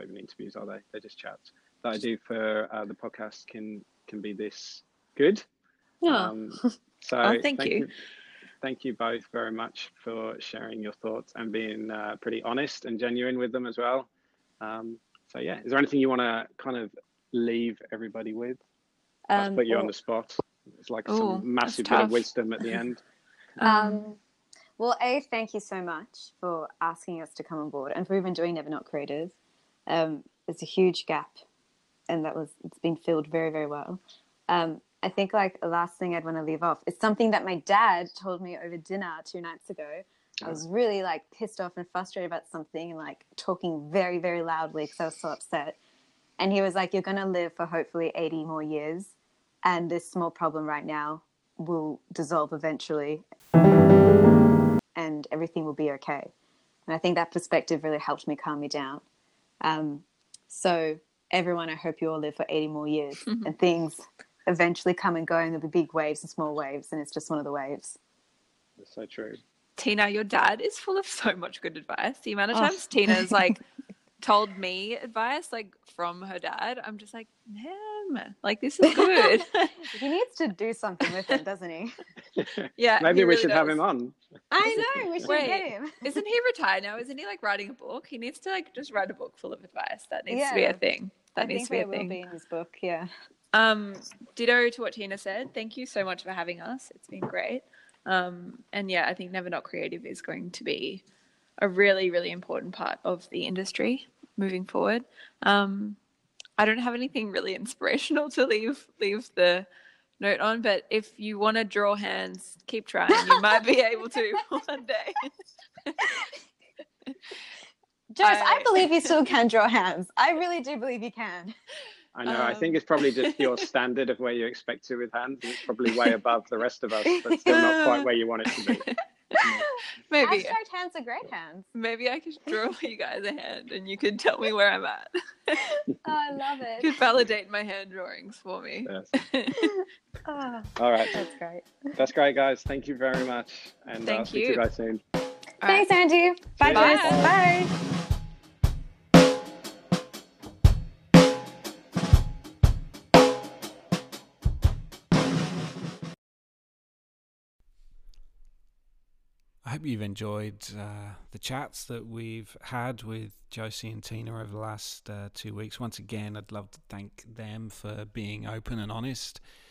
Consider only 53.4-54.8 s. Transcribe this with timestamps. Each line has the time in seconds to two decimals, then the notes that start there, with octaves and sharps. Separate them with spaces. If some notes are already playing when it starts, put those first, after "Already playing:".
53.54 D#3 E3
53.64 G3
53.71 E3
53.77 G2
53.89 G3
54.01 G2
54.06 G#3
54.24 D#3 A#3
54.47 D#3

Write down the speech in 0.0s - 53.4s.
even interviews, are they? They're just chats that I do for uh, the podcast can can be this good. Yeah. Um, so oh, thank, thank you. you. thank you both very much for sharing your thoughts and being uh, pretty honest and genuine with them as well. Um, so yeah, is there anything you want to kind of leave everybody with? Um, put you or, on the spot. It's like ooh, some massive bit of wisdom at the end. Um, well, A, thank you so much for asking us to come on board and for even doing Never Not Creative. Um, it's a huge gap, and that was it's been filled very, very well. Um, I think like the last thing I'd want to leave off is something that my dad told me over dinner two nights ago. I was really like pissed off and frustrated about something and like talking very, very loudly because I was so upset. And he was like, You're going to live for hopefully 80 more years. And this small problem right now will dissolve eventually